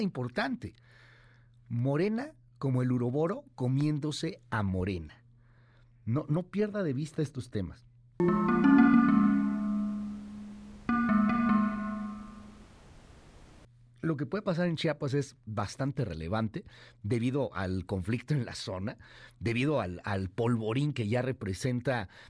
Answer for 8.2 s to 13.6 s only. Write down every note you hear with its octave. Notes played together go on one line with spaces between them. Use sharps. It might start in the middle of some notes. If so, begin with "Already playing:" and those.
Already playing: F3 F4
G#3
A#3
C#4
A#3
A#3
G#3
A#3
G#3
A#3
G#3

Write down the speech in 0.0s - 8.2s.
importante. Morena como el uroboro comiéndose a Morena. No, no pierda de vista estos temas.